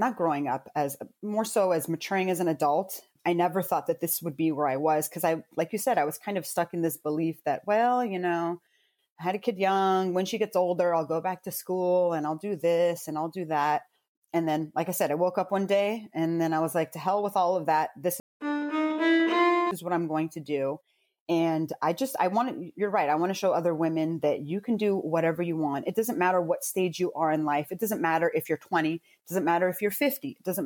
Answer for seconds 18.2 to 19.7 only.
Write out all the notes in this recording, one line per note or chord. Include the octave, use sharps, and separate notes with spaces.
D4
D#4
E4
F4